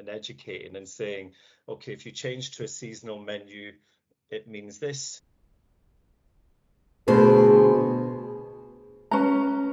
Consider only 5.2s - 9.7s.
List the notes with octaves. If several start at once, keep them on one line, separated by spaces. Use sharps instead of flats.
D2 B2 G#4 C5
C#4 B4 A#5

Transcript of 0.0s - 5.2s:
And educating and saying, okay, if you change to a seasonal menu, it means this.